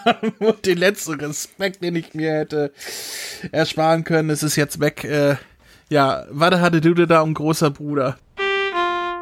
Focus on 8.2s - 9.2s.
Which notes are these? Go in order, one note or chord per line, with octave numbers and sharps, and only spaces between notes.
G4
F4